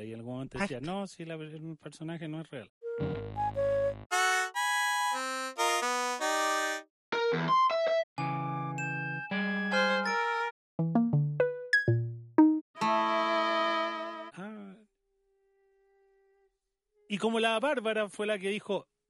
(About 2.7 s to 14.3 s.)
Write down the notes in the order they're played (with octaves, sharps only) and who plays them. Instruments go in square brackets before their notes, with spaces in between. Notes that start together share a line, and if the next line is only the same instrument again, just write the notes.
[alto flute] A#4
[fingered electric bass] F1 F#2 D3
G#1
[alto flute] G#5
C#5
[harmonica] F#4 A4 F#5
G#5 B5
C4
F4 A#4 D#5
B3
D#4 G4 D5
[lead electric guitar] A#4
E2
C6
E5
E5
[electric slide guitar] C#3 E3 [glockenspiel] G#5 [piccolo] D6
[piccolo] G6 [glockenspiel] E7
[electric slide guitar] G3 G#3 D5 [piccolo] G#6
[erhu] C5 [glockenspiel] G#5 F6
[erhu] A#4 [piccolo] E6 [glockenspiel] A6 D7
[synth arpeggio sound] E3
A#3
D3
B4
G#6
A#2
D#4
[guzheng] A3 [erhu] E4 [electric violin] D#5